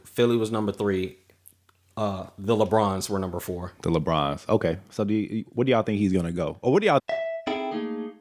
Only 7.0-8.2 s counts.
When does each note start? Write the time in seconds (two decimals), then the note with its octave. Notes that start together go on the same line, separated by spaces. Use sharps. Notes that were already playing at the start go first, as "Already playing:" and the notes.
7.09 E5
7.47 C4 D#4 E4 G#4 A4 G5
7.71 A3 A#3 D#4 G#4